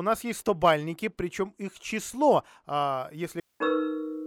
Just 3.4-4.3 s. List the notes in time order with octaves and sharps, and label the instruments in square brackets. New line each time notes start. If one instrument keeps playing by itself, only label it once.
[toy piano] D#4 A#4 B4 C#6 E6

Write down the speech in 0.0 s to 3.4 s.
нас есть 100-бальники, причем их число, а, если